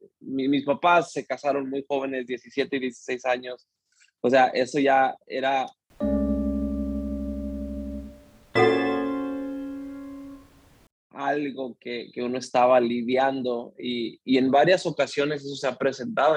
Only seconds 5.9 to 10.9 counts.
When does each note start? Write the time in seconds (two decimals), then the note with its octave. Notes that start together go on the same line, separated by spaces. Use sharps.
6.00 C2 G#3 A3 C#4 D5
8.55 A#2 C#4 F#4 A4 C5 F#5 A6 E7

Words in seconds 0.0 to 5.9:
mis papás se casaron muy jóvenes, 17 y 16 años. O sea, eso ya era